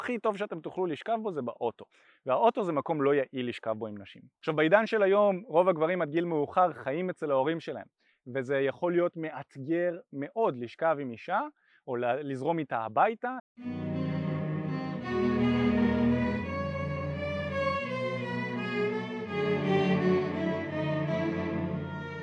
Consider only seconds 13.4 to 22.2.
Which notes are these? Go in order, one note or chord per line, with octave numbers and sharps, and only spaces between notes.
G2 D#3 F#3 B3
C4
C4
E2 B2 G#3 B3 F#4
G#4
A#4
B4
F2 D3 G3 C#5
D5
C#5
B2 F#3 A3 C5
B4
G#4
A4
F#2 D3 F#3 A3 G#4
G4
F#4
E4
F#2 D3 F3 A3 D#4
E4
A#4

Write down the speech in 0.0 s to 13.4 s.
הכי טוב שאתם תוכלו לשכב בו זה באוטו והאוטו זה מקום לא יעיל לשכב בו עם נשים. עכשיו בעידן של היום רוב הגברים עד גיל מאוחר חיים אצל ההורים שלהם וזה יכול להיות מאתגר מאוד לשכב עם אישה או לזרום איתה הביתה,